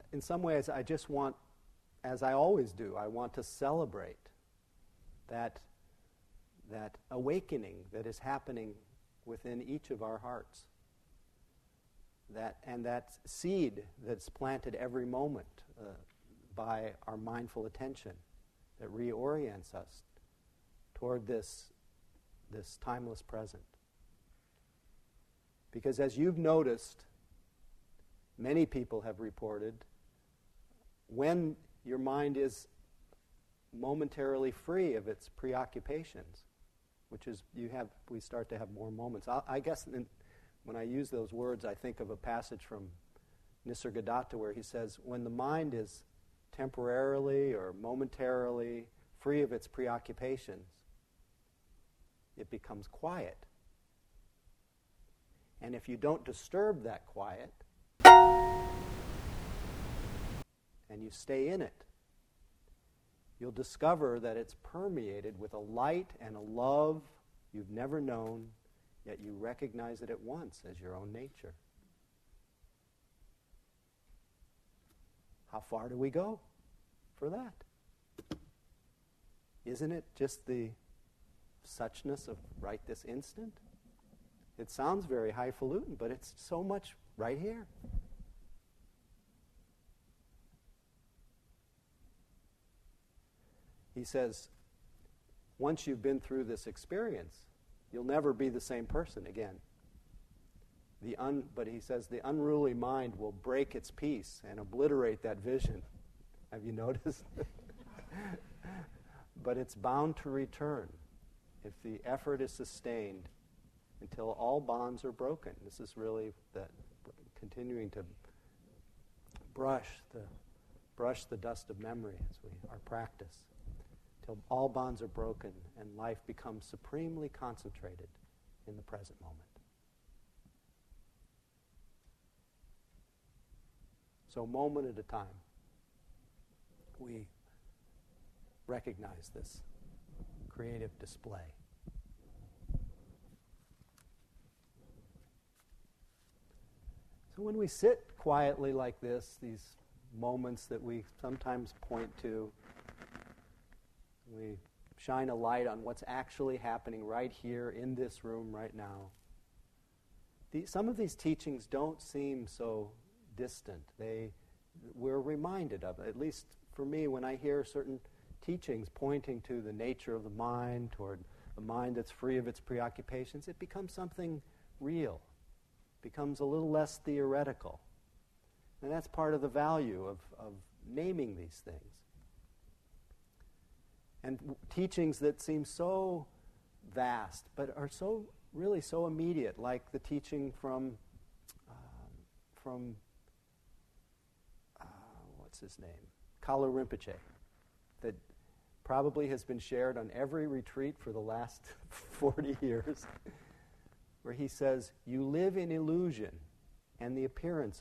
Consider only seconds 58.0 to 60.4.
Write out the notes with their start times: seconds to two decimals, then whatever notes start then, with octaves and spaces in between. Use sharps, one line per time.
58.05 F#4 F5 A#5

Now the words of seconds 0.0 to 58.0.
in some ways, I just want, as I always do, I want to celebrate that, that awakening that is happening within each of our hearts. That, and that seed that's planted every moment uh, by our mindful attention that reorients us toward this, this timeless present. Because as you've noticed, many people have reported, when your mind is momentarily free of its preoccupations, which is you have we start to have more moments. I, I guess in, when I use those words, I think of a passage from Nisargadatta where he says, when the mind is temporarily or momentarily free of its preoccupations, it becomes quiet. And if you don't disturb that quiet,